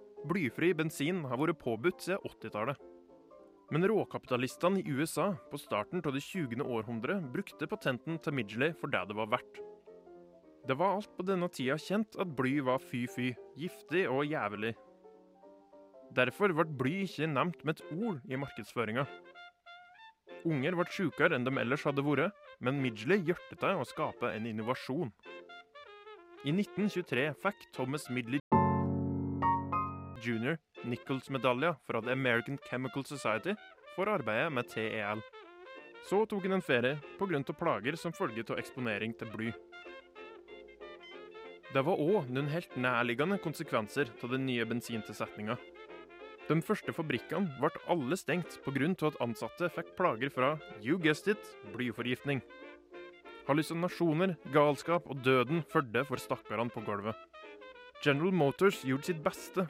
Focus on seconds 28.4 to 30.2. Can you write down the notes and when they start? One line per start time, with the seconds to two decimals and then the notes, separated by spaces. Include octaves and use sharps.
28.52 F#2 C#3 F#3 A3 A5 C6
29.42 A#5 C#6
29.72 C6 D#6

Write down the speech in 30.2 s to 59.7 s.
jr. Nichols-medalja fra The American Chemical Society for arbeidet med TEL. Så tok han en ferie pga. plager som følge av eksponering til bly. Det var òg noen helt nærliggende konsekvenser av den nye bensintilsetninga. De første fabrikkene ble alle stengt pga. at ansatte fikk plager fra you guessed it, blyforgiftning. Hallusinasjoner, galskap og døden fulgte for stakkarene på gulvet. General Motors gjorde sitt beste